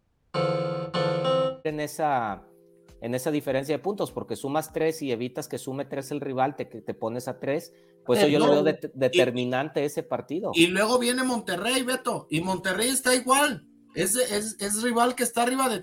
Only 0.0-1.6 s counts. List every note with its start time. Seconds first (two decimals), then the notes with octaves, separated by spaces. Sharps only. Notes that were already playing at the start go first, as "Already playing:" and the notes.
0.34 E2 D3 F3
0.94 E2 D3 F3 D4
1.25 C4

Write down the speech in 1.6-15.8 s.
en esa, en esa diferencia de puntos, porque sumas tres y evitas que sume tres el rival, te, te pones a tres. Pues eso yo lo veo determinante ese partido. Y luego viene Monterrey, Beto, y Monterrey está igual. Es, es, es rival que está arriba de